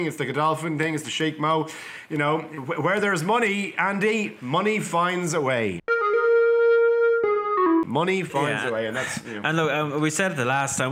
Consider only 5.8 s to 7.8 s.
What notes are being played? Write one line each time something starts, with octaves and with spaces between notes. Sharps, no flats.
A#4
G#4
A#4
G#4
F#4
E4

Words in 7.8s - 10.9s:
Money finds yeah. a way, and that's. You know. And look, um, we said it the last time.